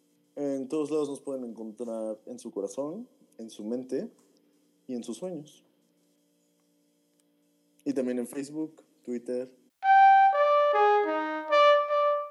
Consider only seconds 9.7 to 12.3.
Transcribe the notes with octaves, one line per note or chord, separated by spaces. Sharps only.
G5
D5
G#4
D#4
D5
D5